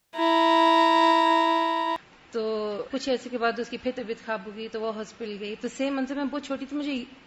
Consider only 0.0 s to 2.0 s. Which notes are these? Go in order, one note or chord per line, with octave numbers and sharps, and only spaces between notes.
E4 A#5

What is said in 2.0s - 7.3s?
تو کچھ عرصے کے بعد اس کی پھر طبیعت خراب ہو گئی تو وہ ہاسپٹل گئی۔ تو سیم منظر میں بہت چھوٹی تھی مجھے